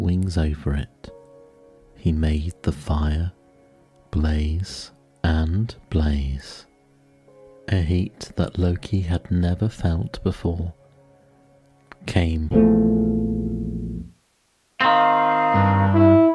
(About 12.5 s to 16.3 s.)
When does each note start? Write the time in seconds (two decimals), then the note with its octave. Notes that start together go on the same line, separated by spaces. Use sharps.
12.51 A#1 E2 F3 A3
14.81 D#3 C4 F5
15.54 G2
15.94 E4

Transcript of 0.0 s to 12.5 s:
wings over it, he made the fire blaze and blaze. A heat that Loki had never felt before came